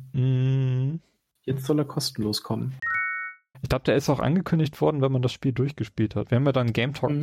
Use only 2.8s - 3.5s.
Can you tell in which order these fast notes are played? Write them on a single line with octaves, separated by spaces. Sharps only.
A#6 E6 F#6 C#7